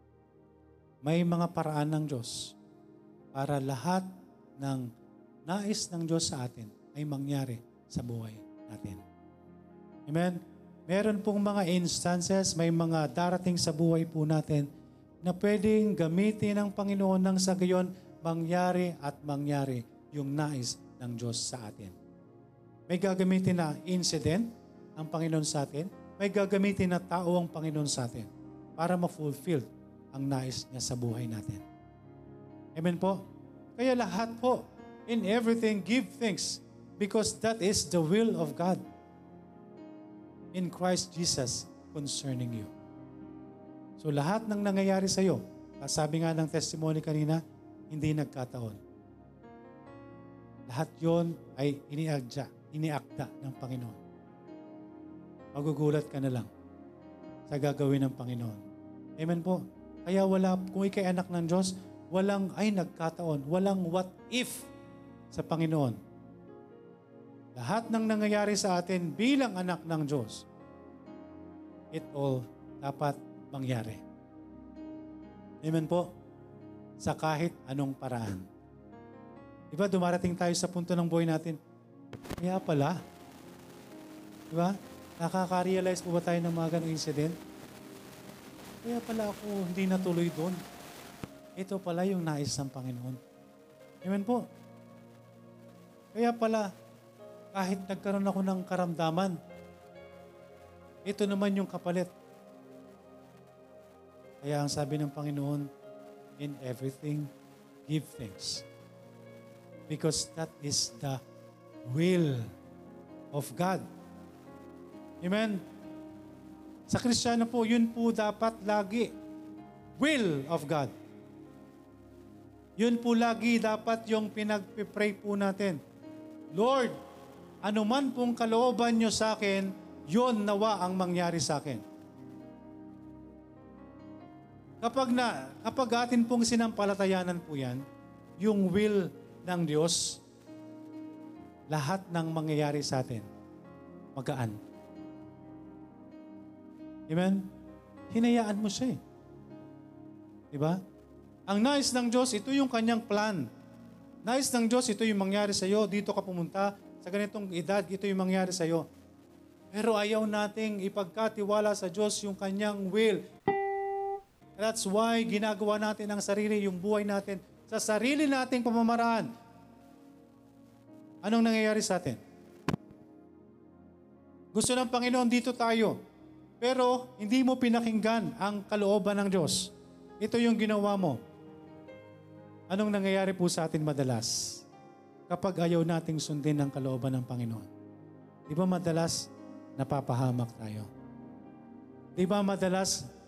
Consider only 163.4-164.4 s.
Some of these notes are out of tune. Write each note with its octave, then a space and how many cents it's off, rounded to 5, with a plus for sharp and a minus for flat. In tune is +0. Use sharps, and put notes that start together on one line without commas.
G4 +10